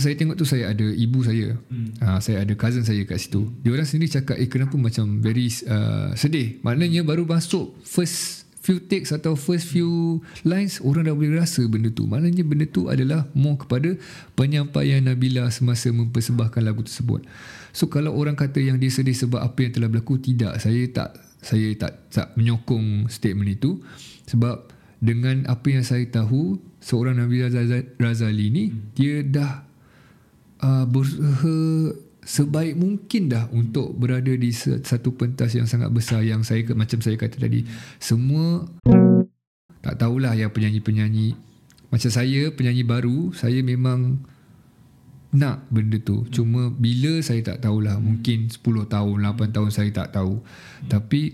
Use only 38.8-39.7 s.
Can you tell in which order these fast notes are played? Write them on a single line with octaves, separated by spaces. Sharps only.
B2 A#3 F#3